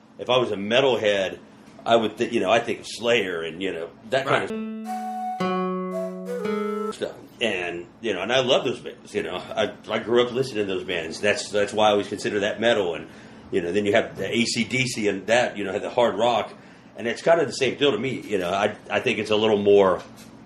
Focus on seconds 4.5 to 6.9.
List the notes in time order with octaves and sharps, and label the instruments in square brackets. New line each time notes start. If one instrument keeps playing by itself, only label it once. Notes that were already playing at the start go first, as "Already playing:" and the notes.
Already playing: [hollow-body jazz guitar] A3
[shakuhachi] F#5
[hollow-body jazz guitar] F#3
[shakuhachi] E5
B4
G#4
[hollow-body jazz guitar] G#3 [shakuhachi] A4